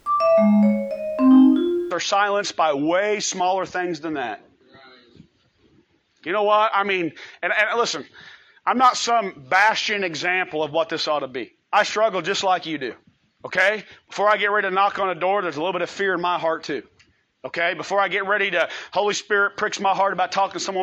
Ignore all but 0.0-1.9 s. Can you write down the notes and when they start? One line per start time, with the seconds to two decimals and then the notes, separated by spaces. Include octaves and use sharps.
0.06 D6
0.20 E5
0.38 G#3
0.63 C#5
0.91 D#5
1.19 C4
1.31 D#4
1.56 F4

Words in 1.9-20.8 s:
are silenced by way smaller things than that. You know what? I mean, and, and listen, I'm not some bastion example of what this ought to be. I struggle just like you do. Okay? Before I get ready to knock on a door, there's a little bit of fear in my heart too. Okay? Before I get ready to, Holy Spirit pricks my heart about talking to someone